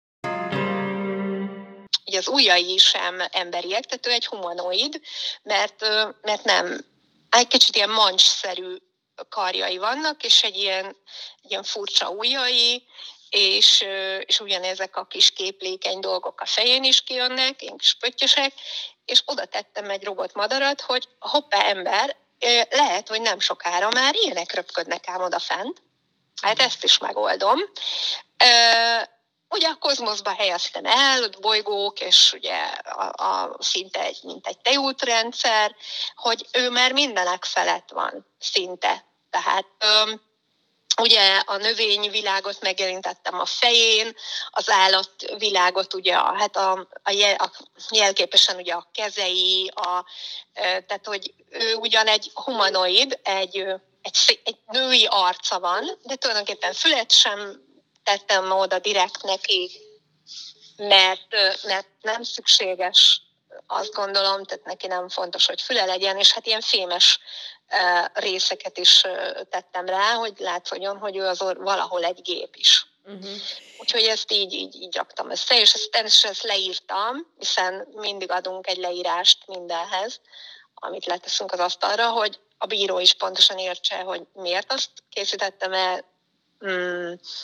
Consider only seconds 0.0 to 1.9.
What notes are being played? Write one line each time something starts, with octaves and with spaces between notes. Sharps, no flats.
F#3 G#3 F4
C#3 G3 A#3 C5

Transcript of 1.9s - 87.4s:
ugye az ujjai sem emberiek, tehát ő egy humanoid, mert, mert nem, egy kicsit ilyen mancsszerű karjai vannak, és egy ilyen, ilyen furcsa ujjai, és, és ugyanezek a kis képlékeny dolgok a fején is kijönnek, én kis pöttyösek, és oda tettem egy robotmadarat, hogy hoppá ember, lehet, hogy nem sokára már ilyenek röpködnek ám oda fent. Hát ezt is megoldom. Ugye a kozmoszba helyeztem el, ott bolygók, és ugye a, a, szinte egy, mint egy tejútrendszer, hogy ő már mindenek felett van, szinte. Tehát öm, ugye a növényvilágot megjelentettem a fején, az állatvilágot ugye hát a, a, jel, a jelképesen ugye a kezei, a, tehát hogy ő ugyan egy humanoid, egy, egy, egy női arca van, de tulajdonképpen fület sem tettem oda direkt neki, mert, mert nem szükséges, azt gondolom, tehát neki nem fontos, hogy füle legyen, és hát ilyen fémes részeket is tettem rá, hogy látszódjon, hogy ő az valahol egy gép is. Uh-huh. Úgyhogy ezt így, így, így raktam össze, és ezt természetesen ezt leírtam, hiszen mindig adunk egy leírást mindenhez, amit leteszünk az asztalra, hogy a bíró is pontosan értse, hogy miért azt készítettem el, mm,